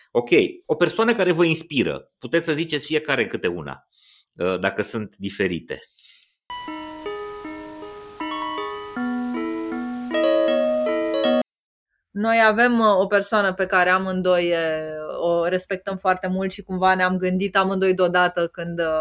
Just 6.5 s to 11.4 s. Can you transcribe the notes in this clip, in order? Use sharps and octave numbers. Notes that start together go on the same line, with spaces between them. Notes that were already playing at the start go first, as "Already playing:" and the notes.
Already playing: B5
D#4
G#4
D#4
G#4
D#4 B5
C#6
B5
G#4
B3
E4 A4
B3
E4 A4 D#5
C#5
B3 D#5
E4 A4
C#5
B3 D#5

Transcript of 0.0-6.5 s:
Ok, o persoană care vă inspiră, puteți să ziceți fiecare câte una, uh, dacă sunt diferite.